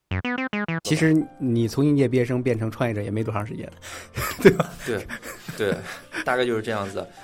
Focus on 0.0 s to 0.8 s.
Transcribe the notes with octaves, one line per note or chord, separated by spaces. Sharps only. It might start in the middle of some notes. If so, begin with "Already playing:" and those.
F#2
B3
C4
G#3
E3